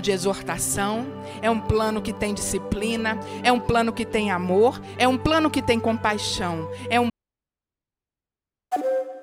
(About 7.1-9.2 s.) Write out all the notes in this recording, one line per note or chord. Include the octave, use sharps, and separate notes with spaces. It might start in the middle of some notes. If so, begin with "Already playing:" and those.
F#5
D4
C5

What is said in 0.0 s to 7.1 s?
de exortação, é um plano que tem disciplina, é um plano que tem amor, é um plano que tem compaixão, é um